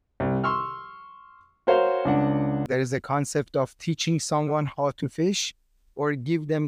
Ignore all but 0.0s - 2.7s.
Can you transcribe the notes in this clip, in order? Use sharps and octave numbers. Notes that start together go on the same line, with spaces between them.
C2
C6 C#6 E6 F6
F#4 A#4 C5 C#5 F5
C#2 D4 F#5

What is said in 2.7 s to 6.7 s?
there is a concept of teaching someone how to fish or give them